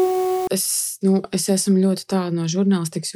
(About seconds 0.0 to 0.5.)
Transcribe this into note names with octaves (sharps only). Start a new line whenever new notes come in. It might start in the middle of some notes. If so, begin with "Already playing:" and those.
Already playing: F#4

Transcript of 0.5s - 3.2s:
es, nu, es esmu ļoti tālu no žurnālistikas